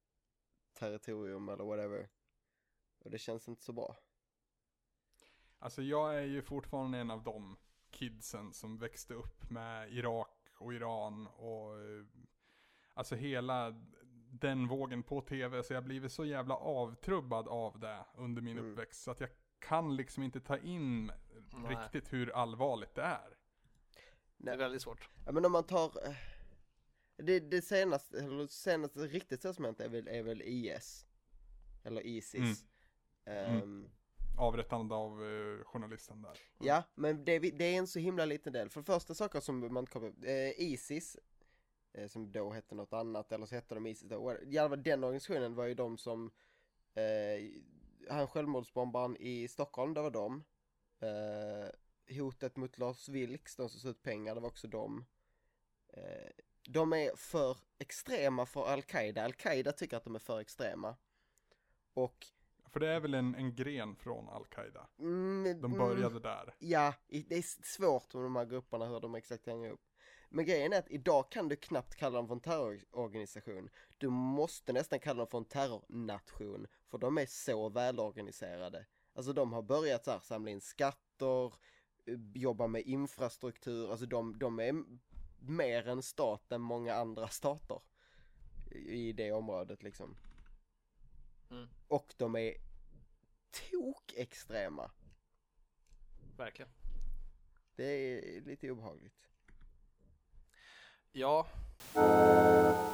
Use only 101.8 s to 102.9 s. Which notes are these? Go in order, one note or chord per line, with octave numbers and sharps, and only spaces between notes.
F2 G#2 D#4 A4 F#5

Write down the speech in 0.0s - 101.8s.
territorium eller whatever. Och det känns inte så bra. Alltså jag är ju fortfarande en av de kidsen som växte upp med Irak och Iran och eh, Alltså hela den vågen på tv, så jag blivit så jävla avtrubbad av det under min Mm. uppväxt. Så att jag kan liksom inte ta in Nej. riktigt hur allvarligt det är. Det är väldigt svårt. Ja men om man tar eh, Det, det senaste, eller det senaste riktigt så som hänt är väl, är väl IS Eller Isis Ehm, Avrättande av eh, journalisten där. Ja, men det, det är en så himla liten del. För första saker som man kommer, eh, Isis, eh, som då hette något annat, eller så hette de Isis då, fall den organisationen var ju de som, eh, han självmordsbombaren i Stockholm, det var de. Eh, hotet mot Lars Vilks, de som såg ut pengar, det var också de. Eh, de är för extrema för Al-Qaida, Al-Qaida tycker att de är för extrema. Och För det är väl en, en gren från Al-Qaida. mm, De mm, började där. Ja, det är svårt med de här grupperna hur de exakt hänger upp. Men grejen är att idag kan du knappt kalla dem för en terrororganisation. Du måste nästan kalla dem för en terrornation, för de är så välorganiserade. Alltså de har börjat så här, samla in skatter, eh, jobba med infrastruktur, alltså de, de är mer en stat än många andra stater i i det området liksom. Mm. Och de är tok-extrema. Verkligen. Det är lite obehagligt. Ja,